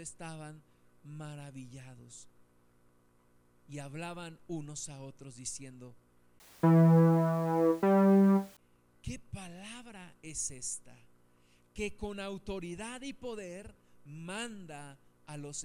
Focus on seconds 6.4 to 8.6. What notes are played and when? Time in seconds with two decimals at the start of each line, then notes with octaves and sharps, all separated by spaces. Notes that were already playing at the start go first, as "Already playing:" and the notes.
6.63 E3
7.83 G3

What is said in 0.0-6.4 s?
estaban maravillados y hablaban unos a otros diciendo,